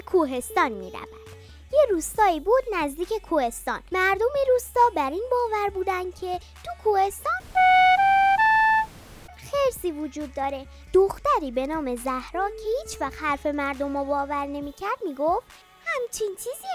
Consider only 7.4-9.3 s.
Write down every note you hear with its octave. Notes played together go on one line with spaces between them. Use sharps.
F#5
G5
A5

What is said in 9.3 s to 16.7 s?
خرسی وجود داره. دختری به نام زهرا که هیچ وقت حرف مردم رو باور نمی‌کرد می‌گفت همچین چیزی